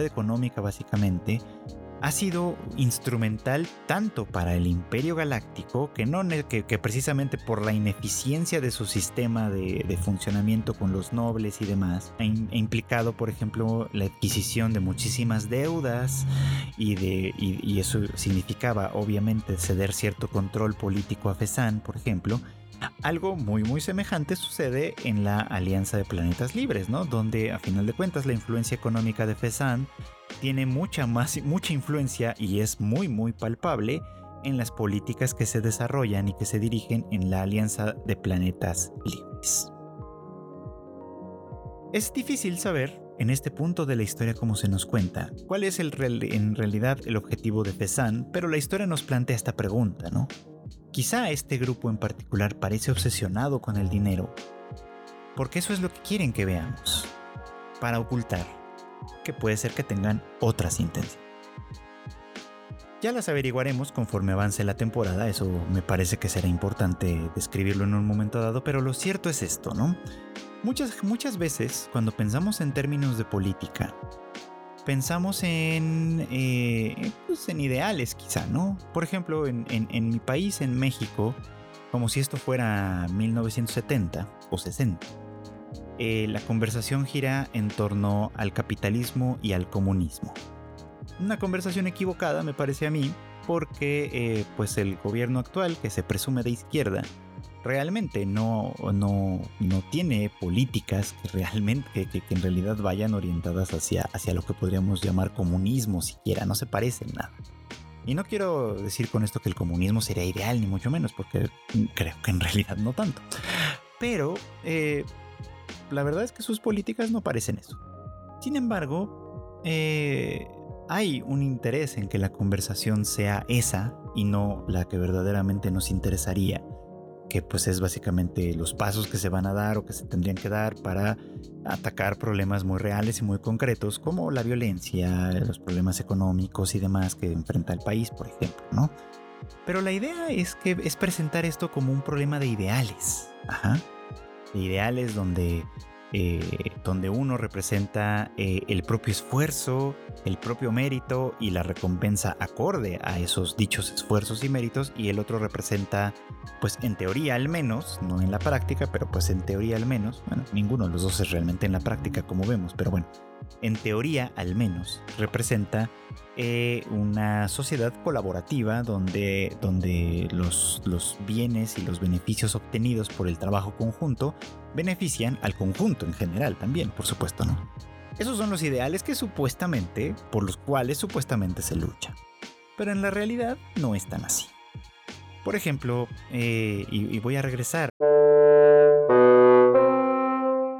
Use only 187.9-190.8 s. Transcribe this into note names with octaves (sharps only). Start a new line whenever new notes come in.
D3
B2
C4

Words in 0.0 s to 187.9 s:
económica básicamente ha sido instrumental tanto para el Imperio Galáctico, que, no, que, precisamente por la ineficiencia de su sistema de, de funcionamiento con los nobles y demás, ha, implicado, por ejemplo, la adquisición de muchísimas deudas y, de, y, y eso significaba, obviamente, ceder cierto control político a Fesan, por ejemplo, algo muy muy semejante sucede en la Alianza de Planetas Libres, ¿no? Donde a final de cuentas la influencia económica de Fesan tiene mucha más mucha influencia y es muy muy palpable en las políticas que se desarrollan y que se dirigen en la Alianza de Planetas Libres. Es difícil saber en este punto de la historia como se nos cuenta cuál es el, en realidad el objetivo de Fesan, pero la historia nos plantea esta pregunta, ¿no? Quizá este grupo en particular parece obsesionado con el dinero, porque eso es lo que quieren que veamos, para ocultar que puede ser que tengan otras intenciones. Ya las averiguaremos conforme avance la temporada, eso me parece que será importante describirlo en un momento dado, pero lo cierto es esto, ¿no? Muchas, muchas veces, cuando pensamos en términos de política, pensamos en, eh, pues en ideales quizá, ¿no? Por ejemplo, en, mi país, en México, como si esto fuera 1970 o 60, eh, la conversación gira en torno al capitalismo y al comunismo. Una conversación equivocada, me parece a mí, porque eh, pues el gobierno actual, que se presume de izquierda, realmente no, no, no tiene políticas que realmente, que, en realidad vayan orientadas hacia, hacia lo que podríamos llamar comunismo siquiera, no se parecen nada. Y no quiero decir con esto que el comunismo sería ideal, ni mucho menos, porque creo que en realidad no tanto. Pero eh, la verdad es que sus políticas no parecen eso. Sin embargo, eh, hay un interés en que la conversación sea esa y no la que verdaderamente nos interesaría que pues es básicamente los pasos que se van a dar o que se tendrían que dar para atacar problemas muy reales y muy concretos como la violencia, los problemas económicos y demás que enfrenta el país, por ejemplo, ¿no? Pero la idea es que es presentar esto como un problema de ideales, ajá, de ideales donde eh, donde uno representa eh, el propio esfuerzo, el propio mérito y la recompensa acorde a esos dichos esfuerzos y méritos y el otro representa, pues en teoría al menos, no en la práctica, pero pues en teoría al menos, bueno, ninguno de los dos es realmente en la práctica como vemos, pero bueno, en teoría al menos, representa eh, una sociedad colaborativa donde, donde los, los bienes y los beneficios obtenidos por el trabajo conjunto benefician al conjunto en general también, por supuesto, ¿no? Esos son los ideales que supuestamente, por los cuales supuestamente se lucha. Pero en la realidad no es tan así. Por ejemplo, eh, y, voy a regresar